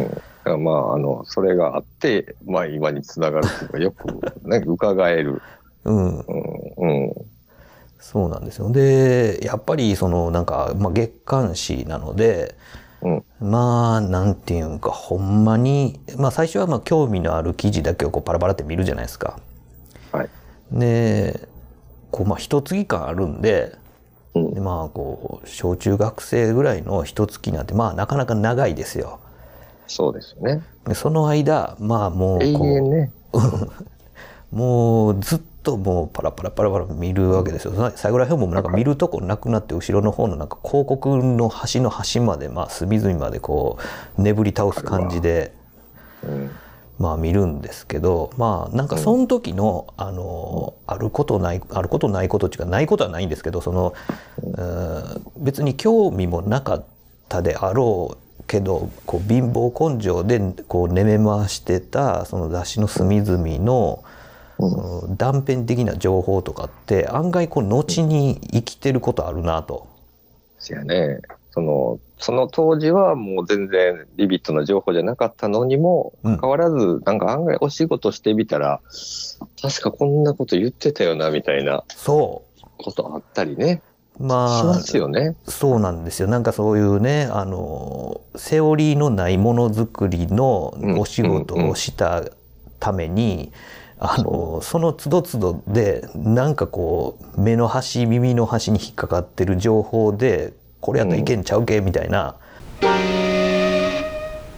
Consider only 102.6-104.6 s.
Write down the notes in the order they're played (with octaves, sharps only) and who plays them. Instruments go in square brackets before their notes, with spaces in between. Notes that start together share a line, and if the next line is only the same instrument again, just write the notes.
[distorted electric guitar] C#3 D4 [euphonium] F#3 [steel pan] G4 A#4 A#5 [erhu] D#5